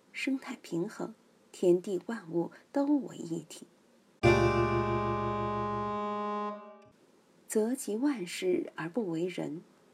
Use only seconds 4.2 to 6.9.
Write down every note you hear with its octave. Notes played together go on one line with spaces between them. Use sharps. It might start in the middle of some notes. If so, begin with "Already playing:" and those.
C#2 A#2 G#3 A3 D4 F4 G4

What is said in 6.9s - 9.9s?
则集万事而不为人。